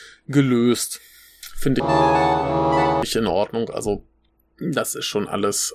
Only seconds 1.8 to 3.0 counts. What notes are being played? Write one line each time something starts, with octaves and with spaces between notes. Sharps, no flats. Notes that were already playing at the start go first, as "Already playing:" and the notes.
Already playing: D#2 C#3 E3
A5
G#5
F#5 A5
D#2 C#3 E3
B5
F#5 A5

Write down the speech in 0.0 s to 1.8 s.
gelöst. Finde